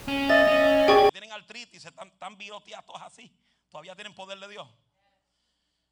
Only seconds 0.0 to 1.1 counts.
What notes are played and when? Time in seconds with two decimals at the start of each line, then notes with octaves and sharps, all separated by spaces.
0.08 C#4
0.29 D#5 E5 A6
0.47 C#4
0.88 G#4 D5 G5 C#6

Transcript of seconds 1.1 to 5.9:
tienen artritis, están tan viroteadas todas así, todavía tienen poder de Dios.